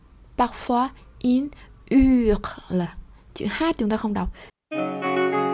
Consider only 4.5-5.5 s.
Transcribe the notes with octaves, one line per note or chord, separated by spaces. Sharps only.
C#3 F#3 D#4
C#3 F#3 F#4
F#4
C#3 F#3 G#4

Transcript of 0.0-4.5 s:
Parfois, il hurle. Chữ H chúng ta không đọc.